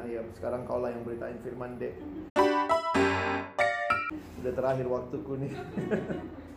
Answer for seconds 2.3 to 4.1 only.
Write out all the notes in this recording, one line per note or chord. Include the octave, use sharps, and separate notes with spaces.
D4 F#4 G4 B5
E5 B5
G1 F#2 G4
D5 F5 A#6 C#7
E6 F6 D7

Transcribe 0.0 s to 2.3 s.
Ayo, sekarang kau lah yang beritain firman dek.